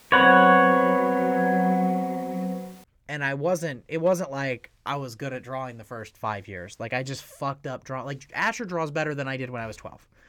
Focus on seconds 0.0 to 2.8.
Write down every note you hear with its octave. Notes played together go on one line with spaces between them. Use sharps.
F#3 B3 C4 B4 C#5 F#5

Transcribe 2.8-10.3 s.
and I wasn't. It wasn't like I was good at drawing the first five years. Like I just fucked up drawing. Like Asher draws better than I did when I was twelve.